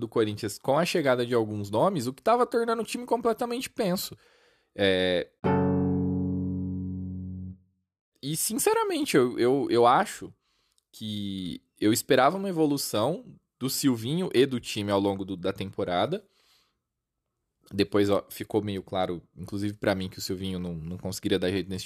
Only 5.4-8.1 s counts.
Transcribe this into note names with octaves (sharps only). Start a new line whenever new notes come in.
F#2 C#3 A4